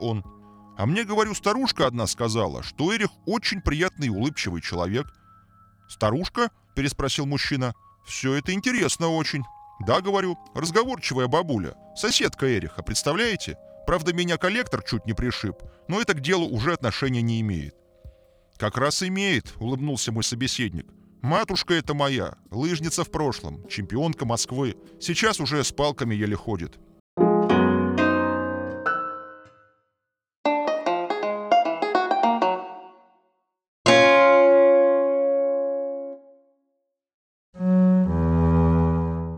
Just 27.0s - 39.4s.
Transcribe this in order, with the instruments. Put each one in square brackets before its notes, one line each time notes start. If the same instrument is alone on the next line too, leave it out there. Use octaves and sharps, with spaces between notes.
[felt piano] F3 G#3
[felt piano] F#2 B3 F#4 [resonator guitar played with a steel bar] G#3
[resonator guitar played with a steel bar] D#4 C5
[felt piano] E6 F#6
[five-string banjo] D4
D#5
F3
G#4
G#3
F5
E3
G#4
F#4
G5
A#3
F#3
[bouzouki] C#4 F4
[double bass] F#3
E2